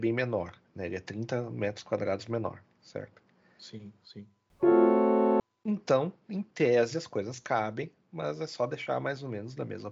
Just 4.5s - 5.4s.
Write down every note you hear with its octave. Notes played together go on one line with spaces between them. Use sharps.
A3 C4 F4 F#4 A4 C#5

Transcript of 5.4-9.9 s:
Então, em tese, as coisas cabem, mas é só deixar mais ou menos na mesma